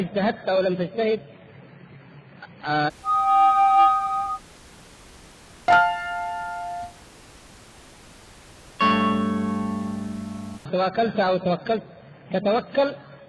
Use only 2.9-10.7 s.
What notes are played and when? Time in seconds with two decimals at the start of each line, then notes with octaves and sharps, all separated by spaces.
3.04 G5 D#6
5.68 F5 A5 F6
8.81 G2 A3 C#5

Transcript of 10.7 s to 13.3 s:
تواكلت أو توكلت. تتوكل